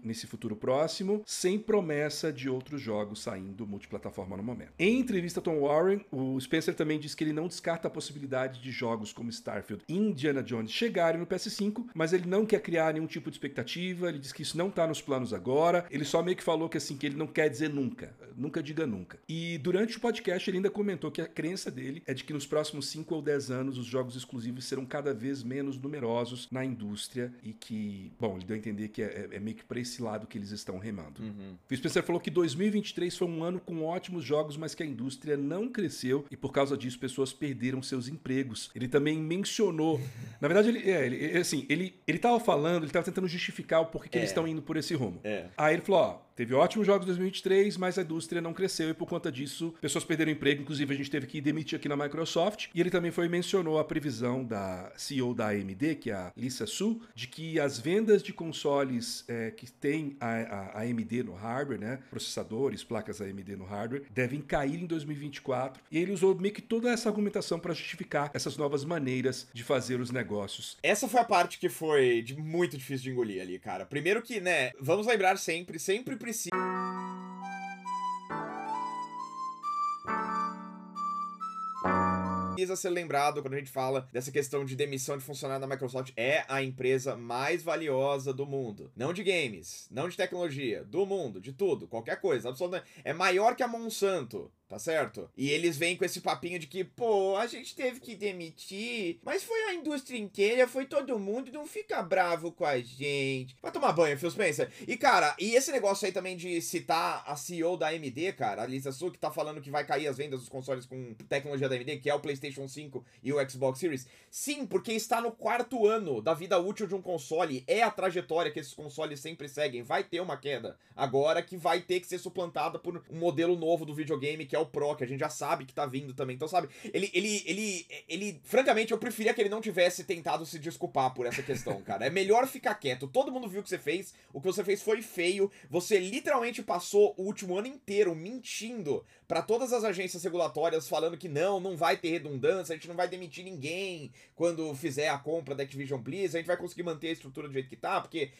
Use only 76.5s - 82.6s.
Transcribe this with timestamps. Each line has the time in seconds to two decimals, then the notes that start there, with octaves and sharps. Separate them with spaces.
76.52 F#3 B3 F#4 E6
76.74 D6
76.97 B5
77.18 B5
77.41 G5
77.85 B5
78.30 E3 A3 D4 G4 A5
78.40 E5
78.49 F#5
78.57 G5
78.66 A5
78.74 B5
79.19 C6
79.63 D6
80.07 F#3 A3 D4 A4 D6
80.18 E6
80.29 D6
80.95 D6
81.41 E6
81.75 C6
81.84 F#2 F#3 B3 D4 D6
82.24 C6
82.29 D6